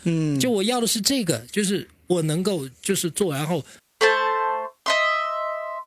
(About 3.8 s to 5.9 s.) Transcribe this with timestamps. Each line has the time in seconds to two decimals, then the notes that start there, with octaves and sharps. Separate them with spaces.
4.01 A3 C5 A5
4.86 D#5 E5 C6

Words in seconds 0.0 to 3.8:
嗯，就我要的是这个，就是我能够就是做，然后